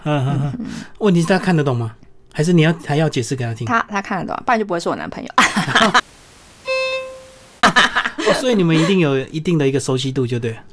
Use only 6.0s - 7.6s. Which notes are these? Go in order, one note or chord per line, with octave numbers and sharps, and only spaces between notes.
C5